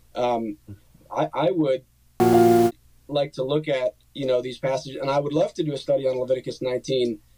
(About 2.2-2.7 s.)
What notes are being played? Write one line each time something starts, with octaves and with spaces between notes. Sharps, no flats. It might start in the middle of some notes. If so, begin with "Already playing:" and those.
Already playing: A#2 F3 F#4 F#5
F4 F5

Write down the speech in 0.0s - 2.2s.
Um, I, I would